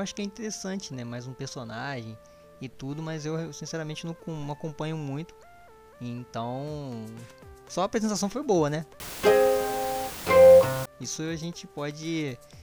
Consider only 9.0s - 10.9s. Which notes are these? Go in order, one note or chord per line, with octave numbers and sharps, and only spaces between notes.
C4 G#4 D#5
F2 C4 C5
C3